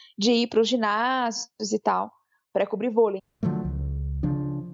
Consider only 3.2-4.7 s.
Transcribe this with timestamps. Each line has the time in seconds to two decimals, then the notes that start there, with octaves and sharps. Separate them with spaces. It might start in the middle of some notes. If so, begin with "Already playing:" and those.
3.43 D3 F3 F#3 A3
3.65 C#2
4.23 C#3 F3 D4